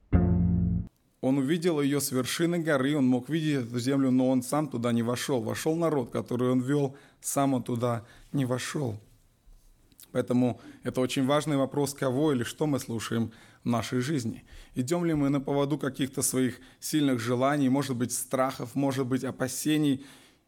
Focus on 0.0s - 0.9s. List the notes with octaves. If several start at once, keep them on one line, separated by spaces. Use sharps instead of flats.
A1 F2 A2 F3